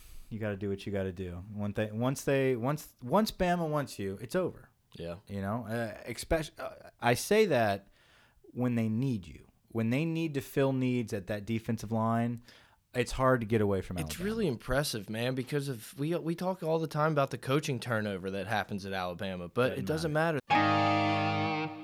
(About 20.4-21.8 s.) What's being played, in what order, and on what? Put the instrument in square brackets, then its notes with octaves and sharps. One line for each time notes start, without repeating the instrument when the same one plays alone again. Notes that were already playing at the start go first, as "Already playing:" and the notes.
[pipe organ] G#2 [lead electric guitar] D#3 [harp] D#4 G#5 [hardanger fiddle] D5 F5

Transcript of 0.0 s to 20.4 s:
you got to do what you got to do. One thing, once they once once Bama wants you, it's over. Yeah. You know, uh, especially uh, I say that when they need you, when they need to fill needs at that defensive line, it's hard to get away from. It's really impressive, man, because of we we talk all the time about the coaching turnover that happens at Alabama, but Doesn't it doesn't matter.